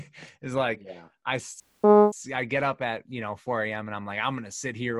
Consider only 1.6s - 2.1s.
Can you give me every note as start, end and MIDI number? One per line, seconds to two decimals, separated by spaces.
1.84 2.05 56